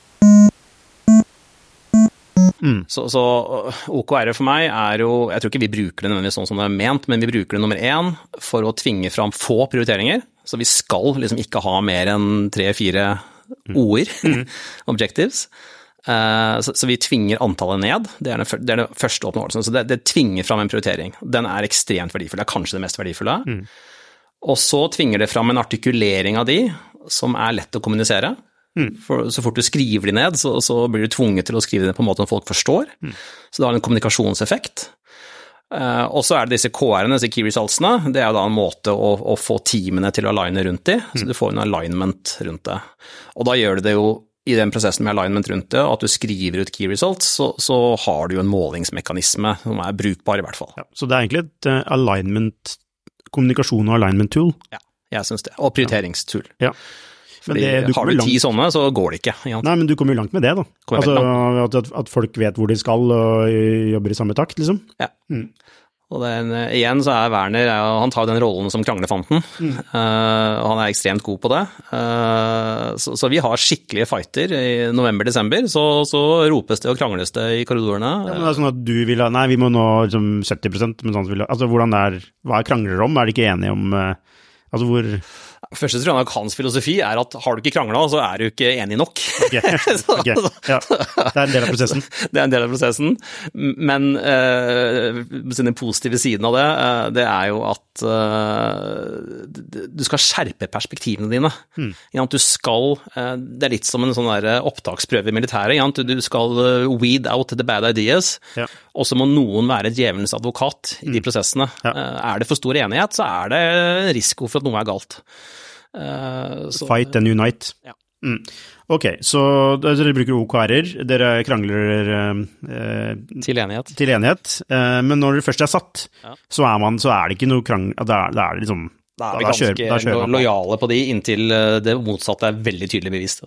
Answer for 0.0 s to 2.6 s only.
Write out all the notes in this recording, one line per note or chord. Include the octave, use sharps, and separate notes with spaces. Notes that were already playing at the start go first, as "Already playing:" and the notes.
G#3
A3
A3
F#3